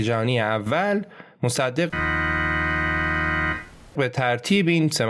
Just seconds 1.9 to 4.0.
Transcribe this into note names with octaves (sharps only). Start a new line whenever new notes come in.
D#2 F3 D#5 F#5 B5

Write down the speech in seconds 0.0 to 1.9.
جهانی اول مصدق